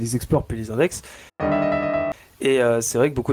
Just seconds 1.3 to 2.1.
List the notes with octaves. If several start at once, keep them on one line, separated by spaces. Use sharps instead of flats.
D#2 D3 G3 D#5
E5
D#5
E5
D#5
E5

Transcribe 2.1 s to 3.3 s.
et euh, c'est vrai que beaucoup